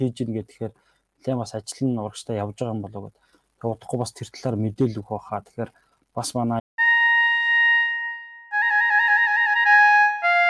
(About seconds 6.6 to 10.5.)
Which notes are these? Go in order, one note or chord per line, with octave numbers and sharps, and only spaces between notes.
A#5
G#5
A#5
G#5
A#5
G#5
A#5
G#5
A#5
G#5
A#5
G#5
A#5
G#5
F5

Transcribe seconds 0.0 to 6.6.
хийж ийн гэхээр нэлээд бас ажил нь урагштай явж байгаа юм болоо гэдэг. Тэгээ удахгүй бас тэр талаар мэдээлэл өгөх байхаа. Тэгэхээр бас манай